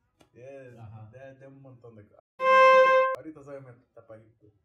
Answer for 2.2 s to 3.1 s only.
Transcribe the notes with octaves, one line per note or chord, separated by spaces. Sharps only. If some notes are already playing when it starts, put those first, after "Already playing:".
C5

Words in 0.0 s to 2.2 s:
de, de- de un montón de cosas.